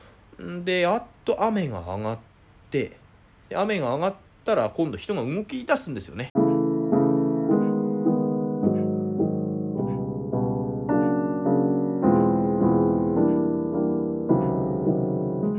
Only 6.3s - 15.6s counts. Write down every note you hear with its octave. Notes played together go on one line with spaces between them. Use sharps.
C#3 E3 A3
C#3 E3 A3
D#3 G#3 B3
D#3 G#3 B3
G#2 D#3 F#3
G#2 D#3 F#3
C#2 B2 G3
C#2 B2 G3
C#3 F#3 A#3 D4
C#3 F#3 A#3 D4
E2 B2 G#3 C4 F4
E2 B2 G#3 C4 F4
E3 G3 A#3 D4
E3 G3 A#3 D4
C#2 C3 D#3 F#3
C#2 C3 D#3 F#3
G#3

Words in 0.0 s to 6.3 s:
でやっと雨が上がって雨が上がったら今度人が動き出すんですよね。